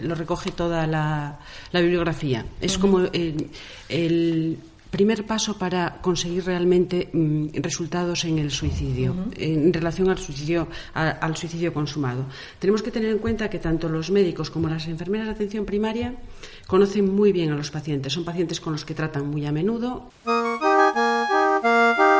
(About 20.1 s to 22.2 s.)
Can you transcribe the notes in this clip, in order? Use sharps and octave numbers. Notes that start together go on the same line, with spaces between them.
A#3 D#6
C#6
D#4 G4 D#6
G#5
A#3 G#5
D#4 G4
A#3 F5
D#4 G4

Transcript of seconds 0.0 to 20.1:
lo recoge toda la, la bibliografía. Es uh -huh. como el, el primer paso para conseguir realmente mm, resultados en el suicidio, uh -huh. en relación al suicidio, a, al suicidio consumado. Tenemos que tener en cuenta que tanto los médicos como las enfermeras de atención primaria conocen muy bien a los pacientes. Son pacientes con los que tratan muy a menudo,